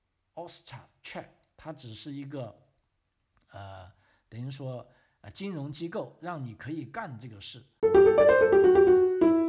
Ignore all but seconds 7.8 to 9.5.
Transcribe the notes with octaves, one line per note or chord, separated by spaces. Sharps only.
A4
G4
A4
D5
C5
A4
G4
F#4
G4
F#4
E4